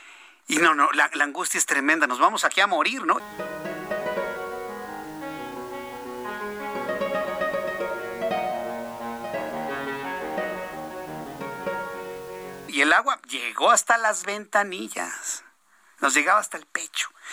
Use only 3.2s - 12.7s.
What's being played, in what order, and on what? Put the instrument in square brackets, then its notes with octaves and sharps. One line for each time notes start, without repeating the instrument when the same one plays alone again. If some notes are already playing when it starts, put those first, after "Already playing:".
Already playing: [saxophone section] G#3
D#3
[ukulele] B4 D#5
[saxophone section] D#3
[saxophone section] F#4 [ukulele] C#5 E5
[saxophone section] G#3
[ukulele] B4 D#5
[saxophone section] B3
[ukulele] B4
[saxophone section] F#4 [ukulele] A#4 C#5
[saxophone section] F#4
B3
G#3
D#3
D#3
C#4
B2
B2
C#4
B2
B2
G#3
G#3
C#4
[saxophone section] B2 [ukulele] C#5
[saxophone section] G#3 [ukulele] D#5
[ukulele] C#5
[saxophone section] C#4
[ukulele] D#5
[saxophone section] F#3 [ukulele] C#5
[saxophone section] A#2 [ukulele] D#5
[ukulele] C#5
[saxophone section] F#3
[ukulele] D#5
[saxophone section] A#2 [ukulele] A#4 C#5
[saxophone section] F#3
A#2
[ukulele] E5
[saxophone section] A#2 [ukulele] D#5 F#5
[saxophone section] A#2
A#2
A#2
A#2
A#2
[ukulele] D#5
[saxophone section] D#2 [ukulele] C#5 E5
[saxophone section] D#2
C#3
C#3
F#3
D#2
[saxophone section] F#3 [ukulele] B4 D#5
[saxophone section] F#3
D#2
F#3
D#2
C#3
[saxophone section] C#3 [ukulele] A#4 C#5
[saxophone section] F#3
[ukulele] A#4 C#5
[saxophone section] C#4
F#3
C#3
F#3
C#3